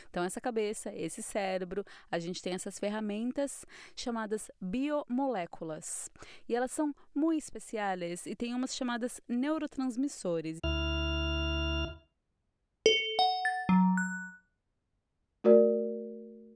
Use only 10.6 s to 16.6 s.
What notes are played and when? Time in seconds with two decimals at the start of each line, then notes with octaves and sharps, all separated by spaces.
10.64 D2 E4 F6
12.86 A4
13.19 F#5
13.45 A6
13.69 F#3
13.97 F#6
15.44 A3 F#4 A#4 D5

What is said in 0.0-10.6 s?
Então essa cabeça, esse cérebro, a gente tem essas ferramentas chamadas biomoléculas. E elas são muito especiais e tem umas chamadas neurotransmissores.